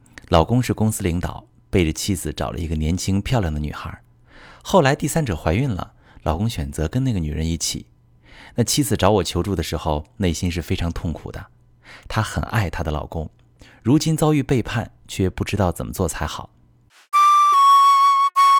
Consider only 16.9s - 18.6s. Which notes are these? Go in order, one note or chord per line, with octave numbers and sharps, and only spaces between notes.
D6
C#6
C#6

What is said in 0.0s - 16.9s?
老公是公司领导，背着妻子找了一个年轻漂亮的女孩。后来第三者怀孕了，老公选择跟那个女人一起。那妻子找我求助的时候，内心是非常痛苦的。她很爱她的老公，如今遭遇背叛，却不知道怎么做才好。